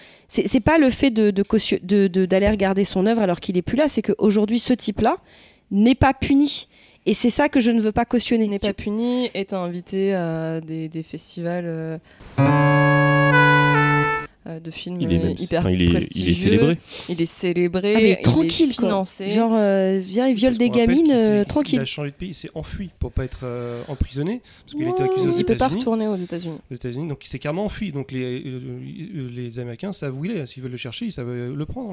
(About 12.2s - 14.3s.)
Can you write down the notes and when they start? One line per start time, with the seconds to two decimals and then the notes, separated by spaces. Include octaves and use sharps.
12.38 C#3
12.46 D3 C#5
13.32 B4
13.75 A4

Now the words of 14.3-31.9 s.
de films Il est euh, même, hyper il est, il est célébré. Il est célébré, Ah, mais il est tranquille, quoi. financé. Genre, euh, viens, il viole des gamines euh, Il a tranquille. changé de pays, il s'est enfui pour pas être euh, emprisonné, parce qu'il a été Ouais. accusé aux il peut pas États-Unis. retourner aux États-Unis. aux États-Unis, donc il s'est carrément enfui. Donc les, euh, les Américains savent où il est. S'ils veulent le chercher, ils savent euh, le prendre.